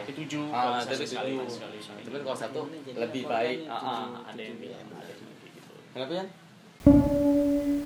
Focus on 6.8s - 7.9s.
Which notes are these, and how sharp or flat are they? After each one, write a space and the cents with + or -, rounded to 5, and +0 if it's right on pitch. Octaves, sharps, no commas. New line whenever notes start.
D4 -40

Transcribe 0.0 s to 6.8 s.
tapi tujuh Ah, tapi sekali tujuh. sekali sekali Tapi kalau satu lebih baik. ah, ah, tujuh- ada yang bilang ya. ada yang gitu Kenapa ya?